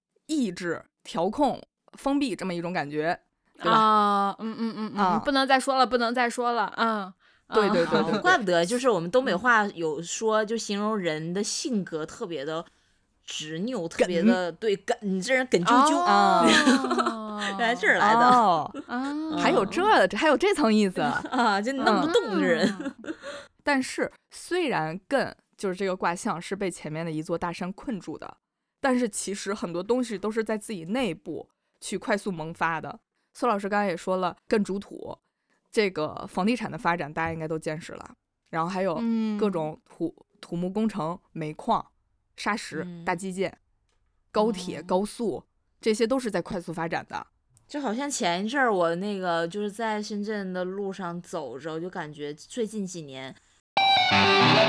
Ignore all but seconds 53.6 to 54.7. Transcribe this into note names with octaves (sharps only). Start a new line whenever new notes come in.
G5
F#5
G2
G4
B2 D#3
G#4 E5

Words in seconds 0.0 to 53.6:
抑制、调控、封闭这么一种感觉，对吧？啊，嗯嗯嗯啊嗯，不能再说了，不能再说了，嗯，对对对对对怪不得就是我们东北话有说，就形容人的性格特别的执拗，特别的对梗，你这人梗啾啾，啊哦 原来这儿来的哦， 啊，还有这还有这层意思。啊，就弄不动这人。嗯但是虽然艮就是这个卦象是被前面的一座大山困住的，但是其实很多东西都是在自己内部去快速萌发的。苏老师刚才也说了，艮主土，这个房地产的发展大家应该都见识了，然后还有嗯各种土土木工程、煤矿、砂石、嗯大基建、高铁、哦高速，这些都是在快速发展的。就好像前一阵儿我那个就是在深圳的路上走着，我就感觉最近几年